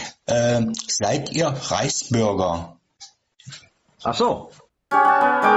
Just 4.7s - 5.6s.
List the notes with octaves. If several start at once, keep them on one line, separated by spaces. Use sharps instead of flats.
C#4 G4 C#5
F#5 A5
B3 C#4
G#3 A#4 G5 D6